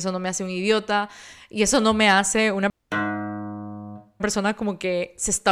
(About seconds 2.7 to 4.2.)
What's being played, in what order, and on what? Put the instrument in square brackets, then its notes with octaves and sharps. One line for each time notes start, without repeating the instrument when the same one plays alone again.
[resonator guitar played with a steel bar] G#2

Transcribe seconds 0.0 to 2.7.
eso no me hace un idiota y eso no me hace una